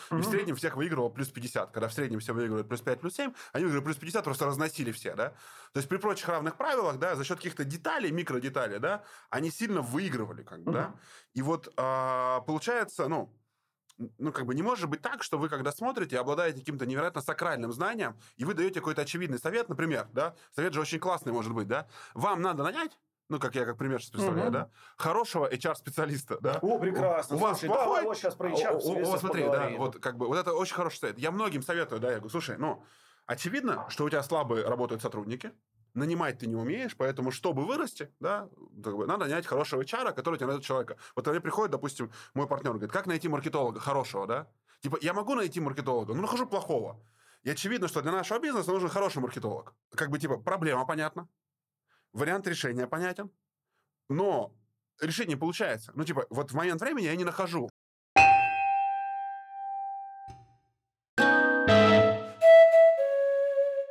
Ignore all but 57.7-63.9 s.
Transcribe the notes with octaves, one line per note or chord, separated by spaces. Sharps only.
G5 D#7 E7
B3 C#4 D#4 G6
G#2 A4 E5
E5
E5
C#5